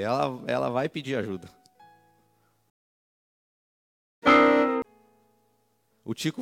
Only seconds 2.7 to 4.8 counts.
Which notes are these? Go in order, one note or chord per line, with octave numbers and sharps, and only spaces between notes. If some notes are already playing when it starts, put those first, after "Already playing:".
C4 D4 E4 A#4 D#6 E6 C7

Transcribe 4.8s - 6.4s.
O Tico